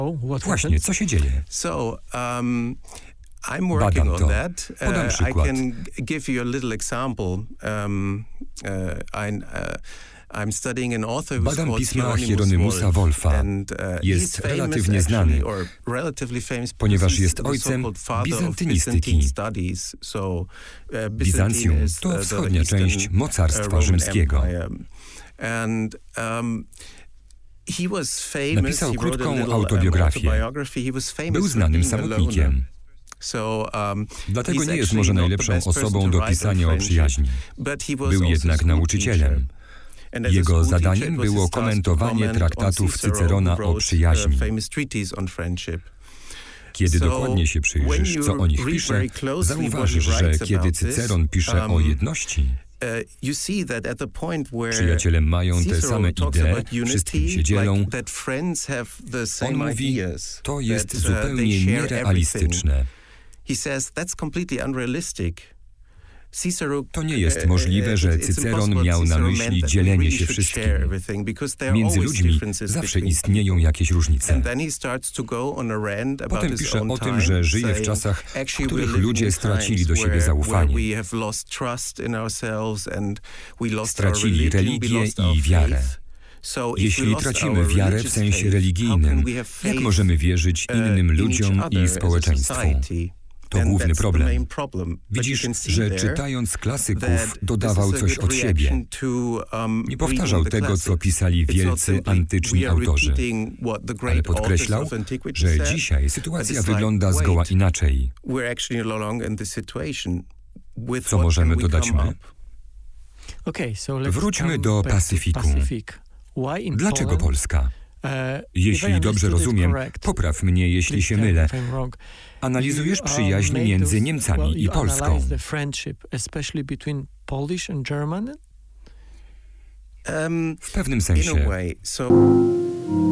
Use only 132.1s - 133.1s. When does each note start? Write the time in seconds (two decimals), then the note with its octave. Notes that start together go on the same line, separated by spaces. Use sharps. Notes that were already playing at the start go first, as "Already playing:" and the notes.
Already playing: G#2 D#3 G#3 C4 F4
132.82 G2 F3 G#3 D#4